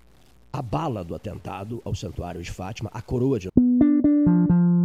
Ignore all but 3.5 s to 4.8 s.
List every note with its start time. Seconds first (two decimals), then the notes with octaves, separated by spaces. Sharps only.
3.57 B3
3.81 D4
4.04 D4
4.26 F3
4.49 F3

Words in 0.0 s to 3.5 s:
a bala do atentado ao Santuário de Fátima, a coroa de